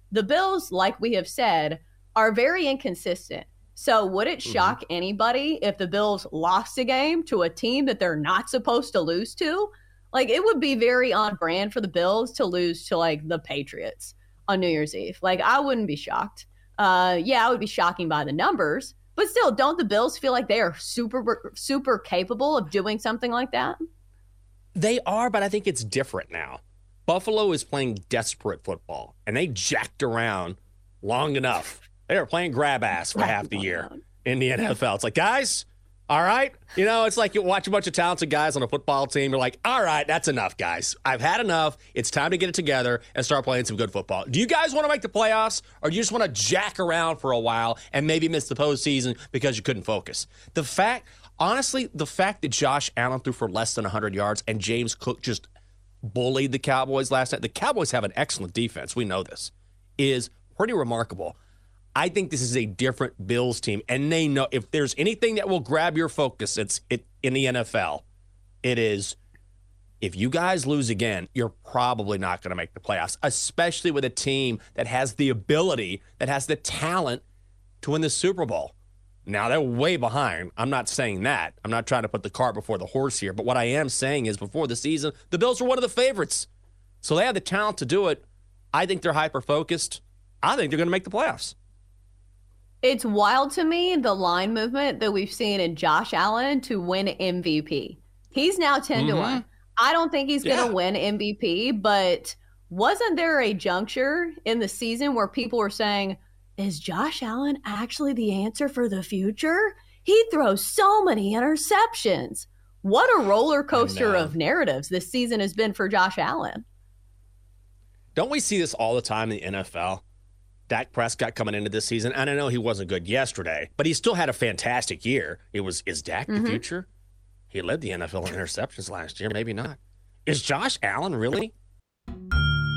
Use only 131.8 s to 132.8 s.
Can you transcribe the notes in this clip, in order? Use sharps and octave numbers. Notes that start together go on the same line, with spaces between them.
F#3
D2 A2 F6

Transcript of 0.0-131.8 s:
The Bills, like we have said, are very inconsistent. So would it mm-hmm. shock mm-hmm. anybody if the Bills lost a game to a team that they're not supposed to lose to? Like it would be very on brand for the Bills to lose to like the Patriots on New Year's Eve. Like I wouldn't be shocked. Uh, yeah, I would be shocking by the numbers, but still, don't the Bills feel like they are super super capable of doing something like that? They are, but I think it's different now. Buffalo is playing desperate football, and they jacked around long enough. They were playing grab ass for half the year in the NFL. It's like, guys, all right. You know, it's like you watch a bunch of talented guys on a football team. You're like, all right, that's enough, guys. I've had enough. It's time to get it together and start playing some good football. Do you guys want to make the playoffs or do you just want to jack around for a while and maybe miss the postseason because you couldn't focus? The fact, honestly, the fact that Josh Allen threw for less than 100 yards and James Cook just bullied the Cowboys last night. The Cowboys have an excellent defense. We know this. Is pretty remarkable. I think this is a different Bills team, and they know if there's anything that will grab your focus, it's it in the NFL. It is if you guys lose again, you're probably not going to make the playoffs, especially with a team that has the ability, that has the talent to win the Super Bowl. Now they're way behind. I'm not saying that. I'm not trying to put the cart before the horse here. But what I am saying is before the season, the Bills were one of the favorites. So they have the talent to do it. I think they're hyper focused. I think they're going to make the playoffs. It's wild to me the line movement that we've seen in Josh Allen to win MVP. He's now 10 mm-hmm. to 1. I don't think he's going to win MVP, but wasn't there a juncture in the season where people were saying, is Josh Allen actually the answer for the future? He throws so many interceptions. What a roller coaster of narratives this season has been for Josh Allen. Don't we see this all the time in the NFL? Dak Prescott coming into this season, and I know he wasn't good yesterday, but he still had a fantastic year. It was is Dak mm-hmm. the future? He led the NFL in interceptions last year, maybe not. Is Josh Allen really